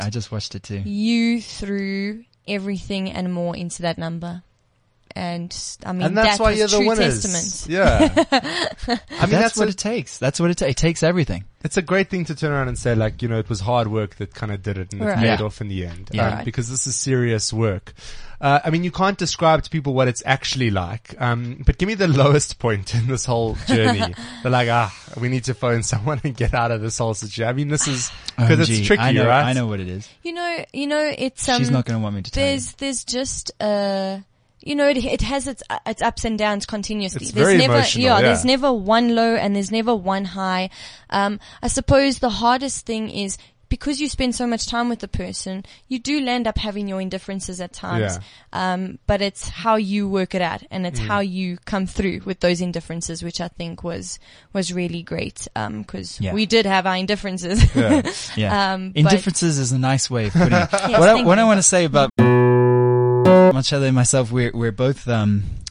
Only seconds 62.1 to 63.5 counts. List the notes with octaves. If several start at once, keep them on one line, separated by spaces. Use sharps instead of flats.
B2
F#3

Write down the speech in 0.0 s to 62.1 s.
I just watched it too. you threw everything and more into that number. And I mean, and that's that why was you're the true winners. testament. Yeah. I mean, that's, that's, what a, it takes. That's what it takes. It takes everything. it's a great thing to turn around and say, like, you know, it was hard work that kind of did it and it paid Yeah. off in the end. Yeah. Um, Right. Because this is serious work. Uh, I mean, you can't describe to people what it's actually like. Um, but give me the lowest point in this whole journey. They're like, ah, we need to phone someone and get out of this whole situation. I mean, this is, because it's tricky, I know, right? I know what it is. You know, you know, it's um. She's not going to want me to tell you. there's there's just uh you know it it has its uh, its ups and downs continuously It's there's very never emotional, yeah, yeah. there's never one low and there's never one high um i suppose the hardest thing is because you spend so much time with the person, you do land up having your indifferences at times. Um, but it's how you work it out and Mm. it's how you come through with those indifferences, which I think was, was really great. Um, cause Yeah. we did have our indifferences. Yeah. Yeah. um, Indifferences is a nice way of putting it. Yes, what I, what I want to say about